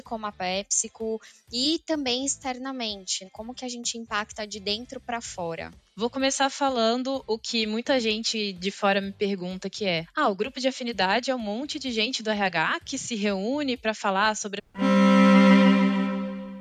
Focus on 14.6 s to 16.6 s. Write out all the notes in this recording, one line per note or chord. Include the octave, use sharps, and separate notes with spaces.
G3 C4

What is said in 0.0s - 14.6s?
como a PepsiCo e também externamente? Como que a gente impacta de dentro para fora? Vou começar falando o que muita gente de fora me pergunta que é: "Ah, o grupo de afinidade é um monte de gente do RH que se reúne para falar sobre